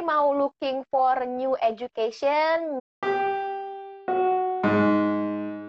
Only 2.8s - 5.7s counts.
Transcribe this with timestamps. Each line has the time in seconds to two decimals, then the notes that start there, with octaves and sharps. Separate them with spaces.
3.03 G4
4.08 F#4
4.64 G#2